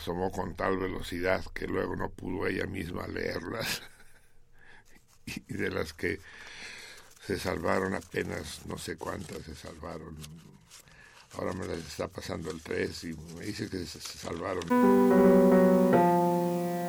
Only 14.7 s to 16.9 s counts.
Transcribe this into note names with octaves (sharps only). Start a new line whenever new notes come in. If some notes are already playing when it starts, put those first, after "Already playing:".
Already playing: B3
G3
F#3
G3
F#3
F#3
F3